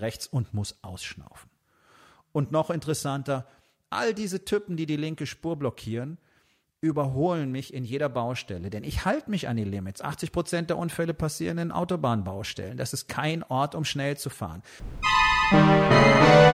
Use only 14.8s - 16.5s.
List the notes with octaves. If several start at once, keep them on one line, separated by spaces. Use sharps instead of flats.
A5 B5 C6 D#6
D#3 G3
A#2 C#3 A3 D#5 B5 C7
D#3 D4 B4 F#5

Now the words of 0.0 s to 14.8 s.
rechts und muss ausschnaufen. Und noch interessanter, all diese Typen, die die linke Spur blockieren, überholen mich in jeder Baustelle, denn ich halte mich an die Limits. 80 Prozent der Unfälle passieren in Autobahnbaustellen. Das ist kein Ort, um schnell zu fahren.